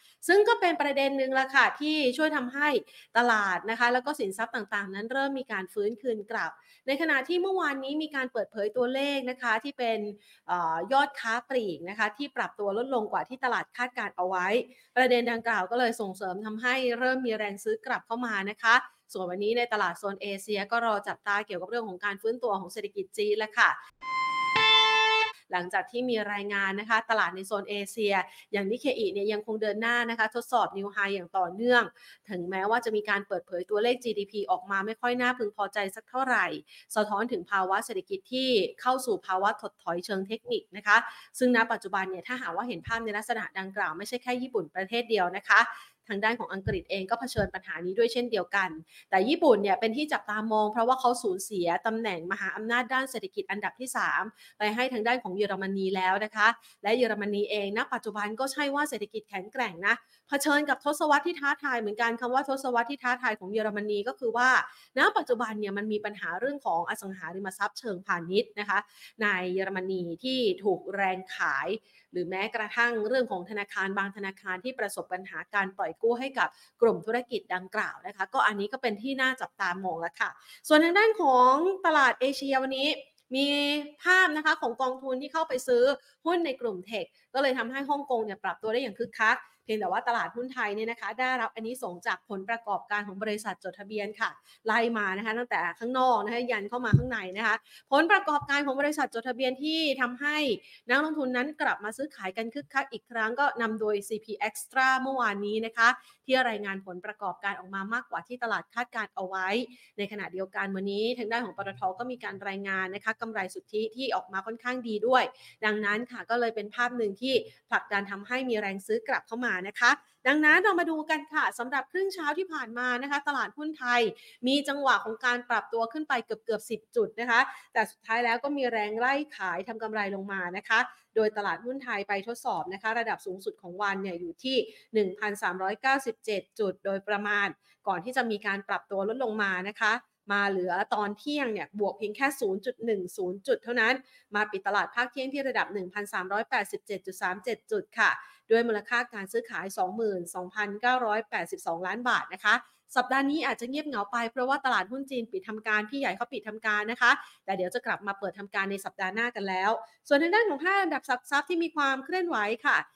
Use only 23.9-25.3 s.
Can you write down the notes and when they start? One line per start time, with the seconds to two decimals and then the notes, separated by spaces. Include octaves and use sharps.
24.05 C6
24.56 A4